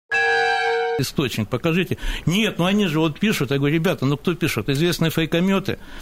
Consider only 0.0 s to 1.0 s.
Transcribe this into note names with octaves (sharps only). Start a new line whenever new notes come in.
A#4 F#5 G5 G#6 E7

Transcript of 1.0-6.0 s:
источник, покажите. Нет, ну они же вот пишут, я говорю, ребята, ну кто пишет? Известные фейкометы.